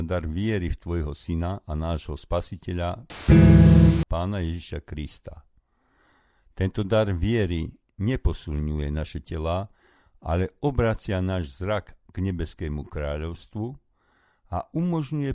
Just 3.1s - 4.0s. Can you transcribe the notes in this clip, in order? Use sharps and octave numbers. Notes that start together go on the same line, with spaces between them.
D2 G#2 E3